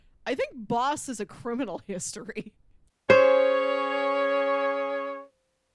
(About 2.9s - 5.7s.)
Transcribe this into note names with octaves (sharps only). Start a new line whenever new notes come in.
C#4 G#4 C5 C#5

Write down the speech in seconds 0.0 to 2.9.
i think boss is a criminal history